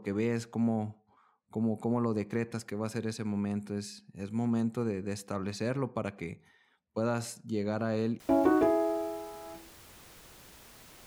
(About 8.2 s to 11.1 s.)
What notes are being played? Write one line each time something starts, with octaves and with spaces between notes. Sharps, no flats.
C#4 E4
D#4 F#4
E4 G#4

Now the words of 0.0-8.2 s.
que ves, cómo, cómo, cómo lo decretas que va a ser ese momento. Es, es momento de, de establecerlo para que puedas llegar a él